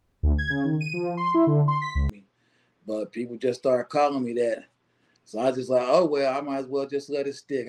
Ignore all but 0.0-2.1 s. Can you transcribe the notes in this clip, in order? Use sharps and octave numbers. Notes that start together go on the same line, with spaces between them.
D2
G#6
C#3
D#3
D#7
F3
C6
E4
D3
C6
B6
C#2